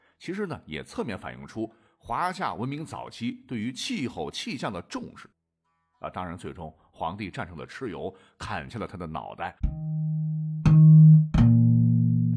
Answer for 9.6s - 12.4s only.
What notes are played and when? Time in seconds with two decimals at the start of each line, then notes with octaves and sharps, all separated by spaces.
9.63 D#3
10.65 D#3
11.34 A#2 E3